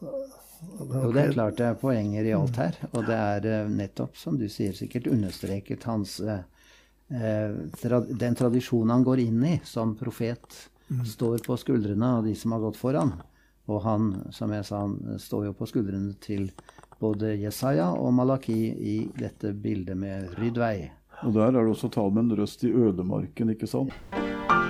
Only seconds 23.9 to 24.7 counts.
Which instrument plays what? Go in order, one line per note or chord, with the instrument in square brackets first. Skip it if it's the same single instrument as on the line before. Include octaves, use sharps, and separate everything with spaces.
[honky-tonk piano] G3 A#3 D4
[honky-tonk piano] C3 F3 A3 [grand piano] D6 F6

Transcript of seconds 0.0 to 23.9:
jo, det er klart det er poenger i alt her. Og det er eh, nettopp, som du sier, sikkert understreket hans eh, tra Den tradisjonen han går inn i som profet, mm. står på skuldrene av de som har gått foran. Og han, som jeg sa, han står jo på skuldrene til både Jesaja og Malaki i dette bildet med rydd vei. Og der er det også tale med en røst i ødemarken, ikke sant?